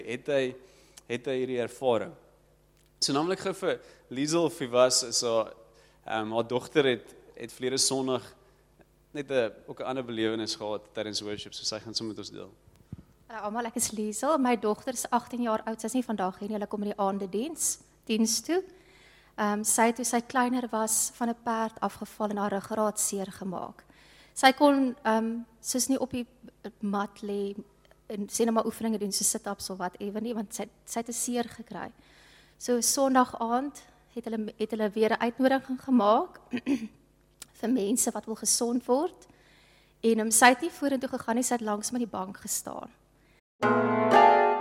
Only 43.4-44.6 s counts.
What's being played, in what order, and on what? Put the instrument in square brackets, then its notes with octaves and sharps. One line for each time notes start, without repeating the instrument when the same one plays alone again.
[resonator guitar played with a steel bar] A#2 [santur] G#3 [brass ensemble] A3 B3
[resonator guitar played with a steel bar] F#4 G#4 F5 [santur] D5 G5 A5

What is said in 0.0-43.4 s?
het hy het hy hierdie ervaring. So naamlik gou vir Liesel of hy was so ehm um, haar dogter het het vlede Sondag net 'n ook 'n ander belewenis gehad tydens worship, so sy gaan sommer met ons deel. Hallo almal, ek is Liesel. My dogter is 18 jaar oud. Sy is nie vandag hier nie. Hulle kom in die aande diens, diens toe. Ehm um, sy toe sy kleiner was van 'n perd afgeval en haar ruggraat seer gemaak. Sy kon ehm um, soos nie op die mat lê en sien nou maar oefeninge doen so sit-ups of wat ewe nie want sy sy het 'n seer gekry. So Sondag aand het hulle het hulle weer 'n uitnodiging gemaak vir mense wat wil gesond word. En hom sy het nie vorentoe gegaan nie, sy het langs met die bank gestaan.